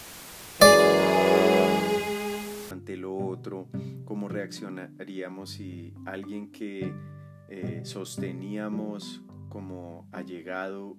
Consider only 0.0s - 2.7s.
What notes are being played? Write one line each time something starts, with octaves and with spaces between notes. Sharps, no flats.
F#2 E3 F#3 G#3 G#4 D5